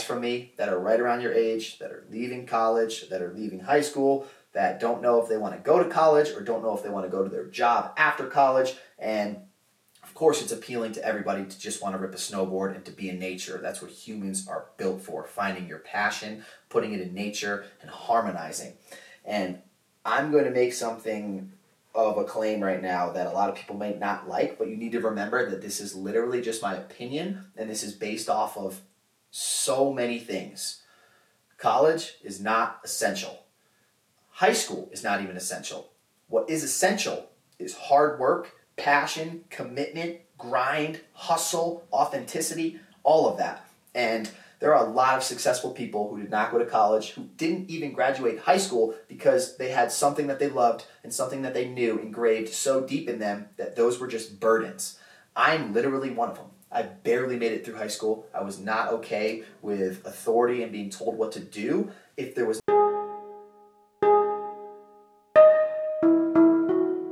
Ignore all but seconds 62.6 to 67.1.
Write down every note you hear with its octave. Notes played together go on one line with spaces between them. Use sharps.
G#4
G#4
D#5
E4
E4
F#4